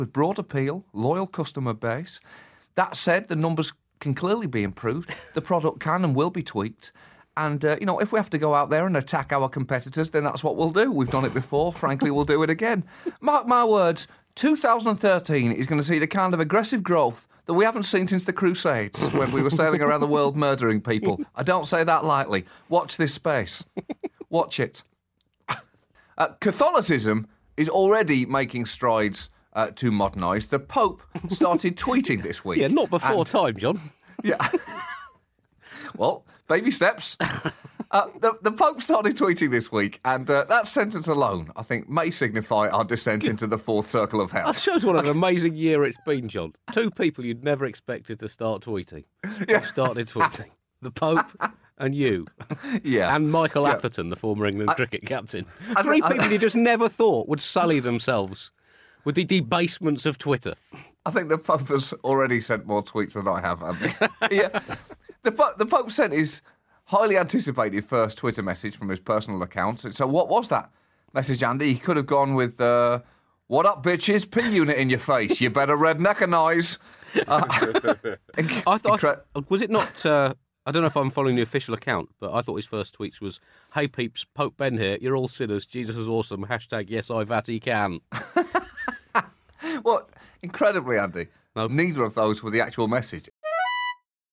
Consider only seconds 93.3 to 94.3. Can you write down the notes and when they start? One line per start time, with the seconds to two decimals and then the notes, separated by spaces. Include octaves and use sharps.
93.45 D#5
93.51 E5
93.58 F#5
93.65 B5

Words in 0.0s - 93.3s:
with broad appeal, loyal customer base. That said, the numbers can clearly be improved. The product can and will be tweaked. And, uh, you know, if we have to go out there and attack our competitors, then that's what we'll do. We've done it before. Frankly, we'll do it again. Mark my words, 2013 is going to see the kind of aggressive growth that we haven't seen since the Crusades when we were sailing around the world murdering people. I don't say that lightly. Watch this space. Watch it. Uh, Catholicism is already making strides uh, to modernise. The Pope started tweeting this week. Yeah, not before and- time, John. Yeah. well, baby steps. Uh, the, the Pope started tweeting this week, and uh, that sentence alone, I think, may signify our descent into the fourth circle of hell. That shows what an amazing year it's been, John. Two people you'd never expected to start tweeting. have started tweeting. The Pope and you. Yeah. And Michael Yeah. Atherton, the former England cricket captain. I Three I- people you just never thought would sully themselves with the debasements of Twitter. I think the Pope has already sent more tweets than I have. Yeah. The, the Pope sent his highly anticipated first Twitter message from his personal account. So, what was that message, Andy? He could have gone with, uh, What up, bitches? P unit in your face. You better redneck and eyes. Uh, I thought, incre- was it not? Uh, I don't know if I'm following the official account, but I thought his first tweets was, "Hey peeps, Pope Ben here. You're all sinners. Jesus is awesome. Hashtag Yes I Vatican." What? Incredibly, Andy. No. Neither of those were the actual message,